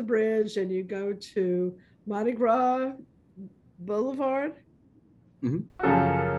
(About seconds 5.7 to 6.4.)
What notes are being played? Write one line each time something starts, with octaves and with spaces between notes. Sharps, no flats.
F#4
F#2 C#3 F3 A4
A#4